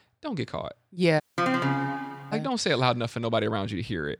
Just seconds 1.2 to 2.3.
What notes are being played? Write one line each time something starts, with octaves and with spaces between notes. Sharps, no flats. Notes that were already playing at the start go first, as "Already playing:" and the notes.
F3
C4
F3
C#3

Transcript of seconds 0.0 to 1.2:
don't get caught. Yeah.